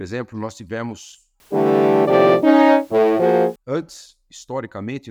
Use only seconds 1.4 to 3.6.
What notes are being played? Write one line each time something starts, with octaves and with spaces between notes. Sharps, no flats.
D3 E3 G3 A3 G4
D#2 A2 C3 F3 G4 D5
C#4 D#4
A2
F3 A#3 F#4 G#4 C5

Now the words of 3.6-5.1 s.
antes, historicamente,